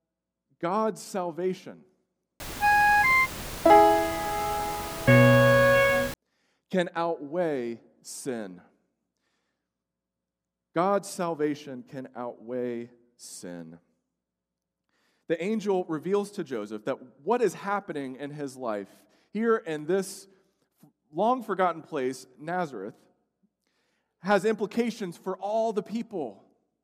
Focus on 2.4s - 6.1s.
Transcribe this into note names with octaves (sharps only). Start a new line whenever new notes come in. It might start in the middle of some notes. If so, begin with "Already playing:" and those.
G#5
C6
E4 G#4
B2 B3 C#5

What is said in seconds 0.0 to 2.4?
God's salvation